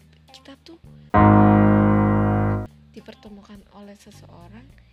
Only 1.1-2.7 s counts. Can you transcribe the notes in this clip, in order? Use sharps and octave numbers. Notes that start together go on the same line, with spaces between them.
G#1 G#2